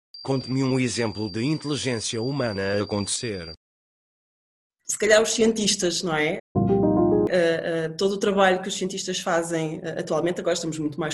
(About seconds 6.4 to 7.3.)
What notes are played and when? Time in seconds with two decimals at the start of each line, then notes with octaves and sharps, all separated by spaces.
6.55 C2 A#2 F3 F4
6.69 G4
6.83 D#4
6.97 F4
7.11 G#4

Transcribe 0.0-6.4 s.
Conte-me um exemplo de inteligência humana a acontecer. Se calhar os cientistas, não é?